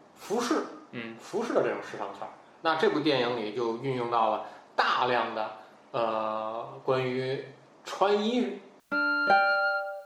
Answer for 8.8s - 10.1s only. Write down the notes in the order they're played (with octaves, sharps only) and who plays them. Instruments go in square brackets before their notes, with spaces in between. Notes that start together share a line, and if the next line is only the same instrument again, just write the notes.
[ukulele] D4 [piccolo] F6
[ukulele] D5 G5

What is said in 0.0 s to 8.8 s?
服饰，嗯，服饰的这种时尚圈。那这部电影里就运用到了大量的呃关于穿衣